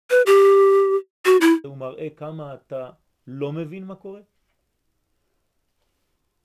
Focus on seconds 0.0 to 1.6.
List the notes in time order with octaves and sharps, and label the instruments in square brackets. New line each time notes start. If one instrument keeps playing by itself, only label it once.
[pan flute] B4
G4
F#4
E4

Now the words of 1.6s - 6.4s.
הוא מראה כמה אתה לא מבין מה קורה?